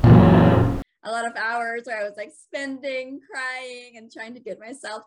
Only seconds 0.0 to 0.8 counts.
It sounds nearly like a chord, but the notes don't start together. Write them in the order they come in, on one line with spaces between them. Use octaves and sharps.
A#2 E3 F#3 F#2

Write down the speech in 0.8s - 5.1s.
a lot of hours where i was like spending crying and trying to get myself